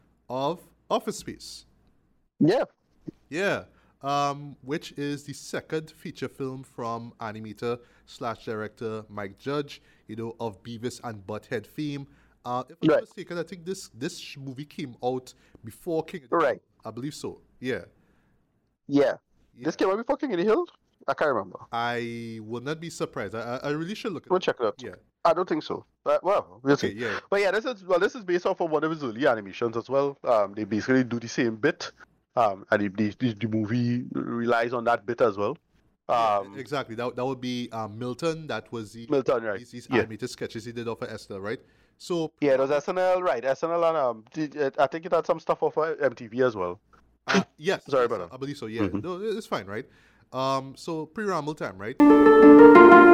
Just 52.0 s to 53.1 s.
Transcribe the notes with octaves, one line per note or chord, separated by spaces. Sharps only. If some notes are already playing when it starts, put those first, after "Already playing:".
Already playing: D4
A4
A4
D4
A#4
F4
F4